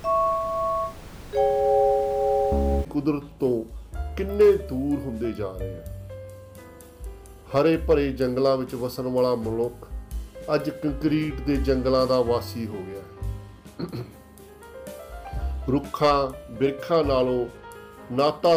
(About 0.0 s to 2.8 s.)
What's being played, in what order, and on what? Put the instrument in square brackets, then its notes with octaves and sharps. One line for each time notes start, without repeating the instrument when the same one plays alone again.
[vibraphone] E5 C#6
G#4 C#5 G5
[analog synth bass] C#2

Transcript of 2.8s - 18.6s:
ਕੁਦਰਤ ਤੋਂ ਕਿੰਨੇ ਦੂਰ ਹੁੰਦੇ ਜਾ ਰਹੇ ਹਾਂ ਹਰੇ ਭਰੇ ਜੰਗਲਾਂ ਵਿੱਚ ਵਸਣ ਵਾਲਾ ਮਨੁੱਖ ਅੱਜ ਕੰਕਰੀਟ ਦੇ ਜੰਗਲਾਂ ਦਾ ਵਾਸੀ ਹੋ ਗਿਆ ਹੈ। ਰੁੱਖਾਂ, ਬਿਰਖਾਂ ਨਾਲੋਂ ਨਾਤਾ